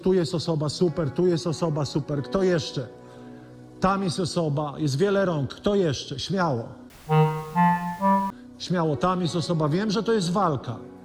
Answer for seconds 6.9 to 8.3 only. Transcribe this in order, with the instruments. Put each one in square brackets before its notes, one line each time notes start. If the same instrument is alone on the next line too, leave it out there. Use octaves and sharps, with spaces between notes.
[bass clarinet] D#3
F3
G3